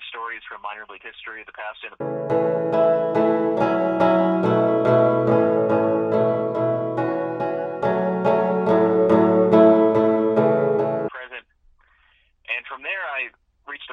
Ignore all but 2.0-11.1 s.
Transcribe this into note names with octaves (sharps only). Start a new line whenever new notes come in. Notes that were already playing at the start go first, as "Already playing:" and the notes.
Already playing: C#3 E3 A3 C#4
E3 A3 C#4
E3 A3 E4
E3 A3 E4
F#3 C#4 E4
F#3 C#4 E4
B2 A3 E4
B2 A3 E4
A2 E3 C#4
A2 E3 C#4
B2 A3 E4
B2 A3 E4
E3 C#4 F#4
E3 C#4 F#4
F#3 A3 C#4
F#3 A3 C#4
A2 F#3 A3
A2 F#3 A3
A2 A3 E4
A2 A3 E4
C#3 E3 A3
C#3 E3 A3